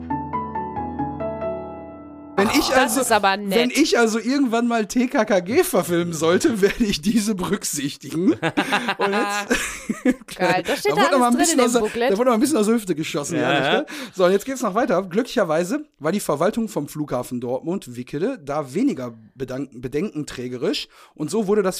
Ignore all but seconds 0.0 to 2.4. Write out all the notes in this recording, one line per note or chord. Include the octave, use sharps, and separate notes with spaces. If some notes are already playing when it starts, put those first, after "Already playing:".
Already playing: E2
D3 A5
A3 B5
F#3 A5
E2 G#5
D3 G#5
A3 E5
F#3 E5